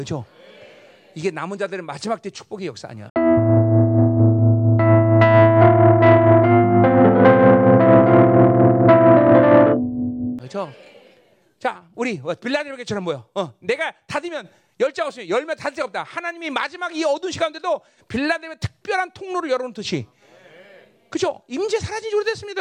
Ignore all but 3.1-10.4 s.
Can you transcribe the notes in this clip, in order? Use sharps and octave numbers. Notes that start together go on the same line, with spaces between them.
B3 E4 E5
A2
A2
B3
B3
A2
A2
A2
A2 E4 E5
A2
A2 E4 E5
A2
A2 F4 F5
A2
B3 E4 E5
A2
B3 F4 F5
G3
B3 C4 C5
G3 A4
B4
B2 C4 C5
G3
B2
E4 E5
G3
B2 F4 F5
B2
B2
B2
B3 E4 E5
B3
D4 D5
B3 C5
D4 D5
B3
A4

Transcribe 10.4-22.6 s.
그죠? 자, 우리 빌라델비아처럼 뭐요? 어, 내가 닫으면 열자가 없으면 열면 닫을 데가 없다. 하나님이 마지막 이 어두운 시간인데도 빌라델비아 특별한 통로를 열어놓듯이. 그죠? 임재 사라진 지 오래됐습니다.